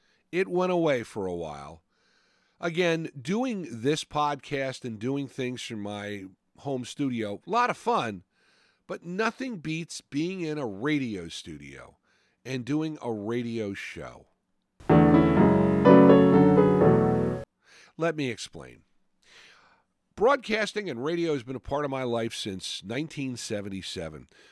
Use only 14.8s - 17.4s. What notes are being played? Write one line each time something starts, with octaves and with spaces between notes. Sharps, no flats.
E2 D3 A3 D4
C#4 E4
F#2 C#3 G#3
F#2 C#3 F#3 A3 B4 D5
A4 C#5
F#2 D3 F#3 F#4 A4
G#4 B4
E2 B2 F#3 A3 A4 C#5